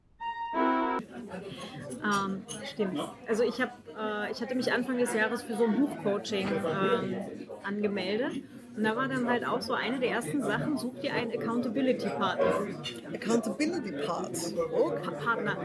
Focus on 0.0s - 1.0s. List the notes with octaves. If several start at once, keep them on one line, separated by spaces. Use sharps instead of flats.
A#5
C4 E4 F#4 A#4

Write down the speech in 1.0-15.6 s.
Ähm, stimmt. Also ich, hab, äh, ich hatte mich Anfang des Jahres für so ein Buchcoaching ähm, angemeldet. Und da war dann halt auch so eine der ersten Sachen, such dir einen. Accountability Part. Oh, Pa- Partner.